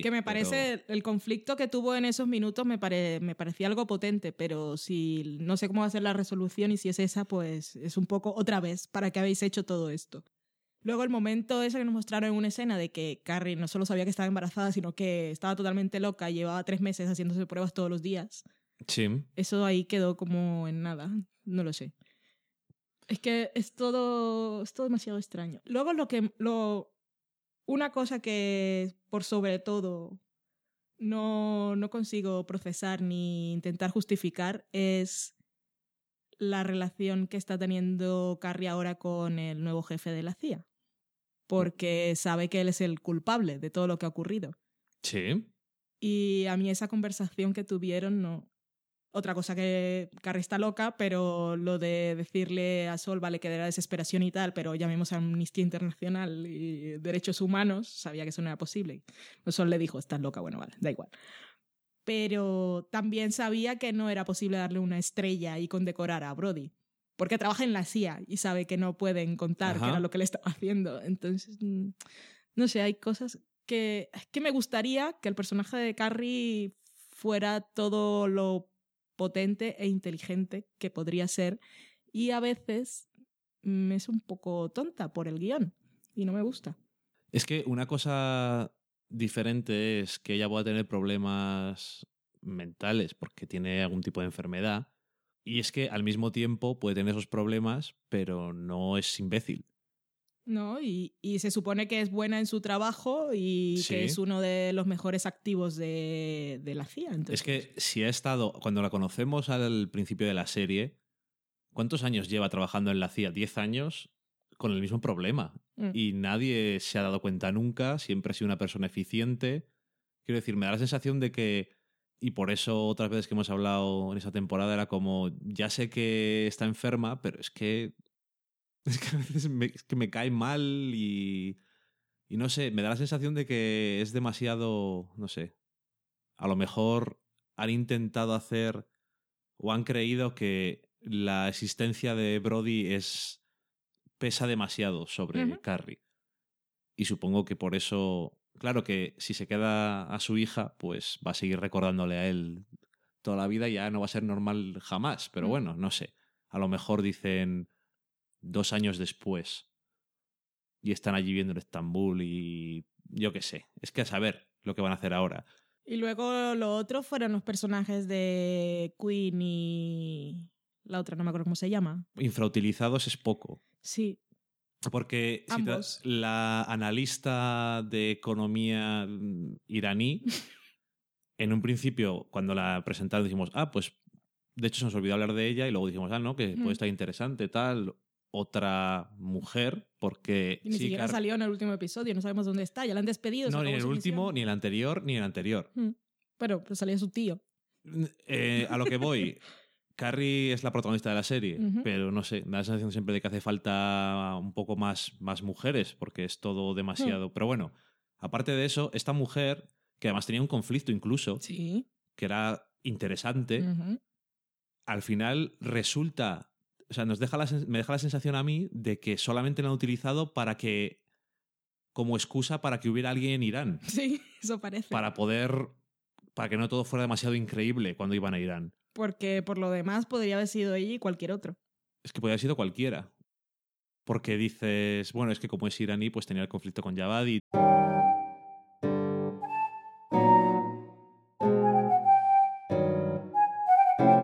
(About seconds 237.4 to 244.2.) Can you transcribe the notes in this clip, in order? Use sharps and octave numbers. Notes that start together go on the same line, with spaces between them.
F#2 D#3 G3 G5
G2 D3 G3
G#5
A5
A#2 F#3 B3 D#4 A#5
B2 G#3 C4 A5
G#5
G5
F#5
G5
G2 D#3 F#3
G#5
F#5
G5
F#5
C3 F3 A3 C#4 E4 F#5
G5